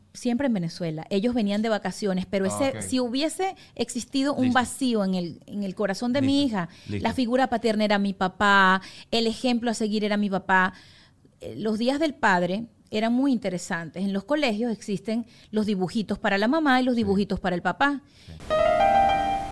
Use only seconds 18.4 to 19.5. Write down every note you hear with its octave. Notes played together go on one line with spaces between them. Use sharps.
D#5
E5
F5
G5
G5
G5